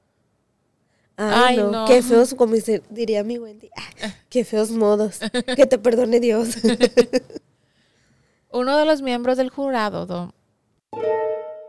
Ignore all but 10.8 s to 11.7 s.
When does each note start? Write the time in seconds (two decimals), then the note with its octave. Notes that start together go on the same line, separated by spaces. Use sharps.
10.93 A5
10.96 A#4
11.00 A4
11.03 D#5